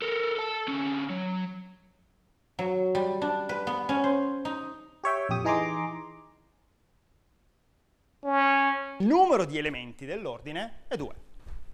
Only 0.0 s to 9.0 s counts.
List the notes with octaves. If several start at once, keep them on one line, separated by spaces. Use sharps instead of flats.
A4 A#4
A4 A5
D3 C#4
F#3
F#3
G3
D4
B4
B3
C#4
C5
D#4
G4 C#5 E5 G5
A#1 F2 G4 D#6
E3 D#4 G#4 A#5 C6 D6
C#4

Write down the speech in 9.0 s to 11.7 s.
numero di elementi dell'ordine è 2.